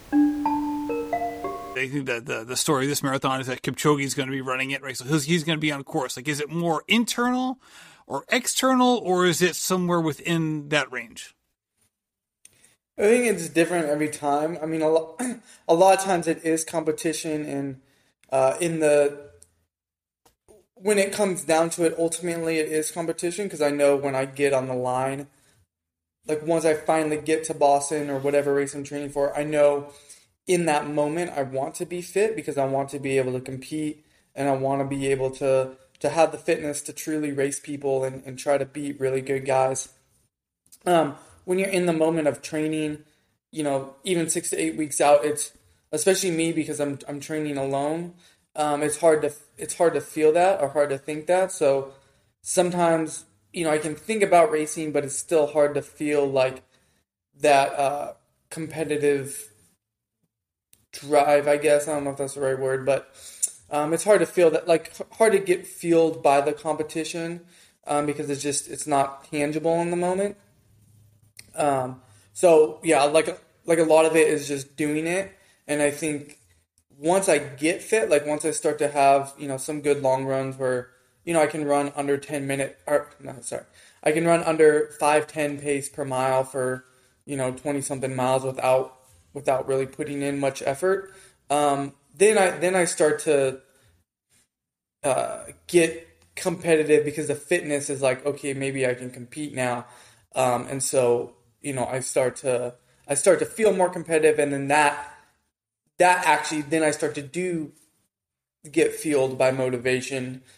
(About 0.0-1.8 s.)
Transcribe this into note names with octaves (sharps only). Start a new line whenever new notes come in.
D4
A5
A#4
F5
G4